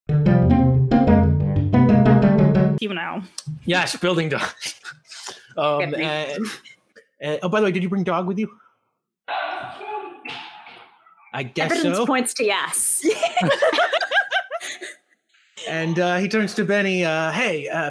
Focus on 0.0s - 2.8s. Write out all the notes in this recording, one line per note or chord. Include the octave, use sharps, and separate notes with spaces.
D3
C3 F3 G3
E2
A#3 C4
C3
C#3
C#3 A#3 C4
F2 G#3 A#3
D3
G2
G2
C3 A3 B3
C3 G#3 A#3
C3 G#3 A#3
D3 G3 A3
D3 F#3 G#3
D3 F#3 G#3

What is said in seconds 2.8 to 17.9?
you know. Yes, building dog. um, and, and- oh, by the way, did you bring dog with you? I guess Evidence so. points to yes. And uh, he turns to Benny. Uh, hey, uh,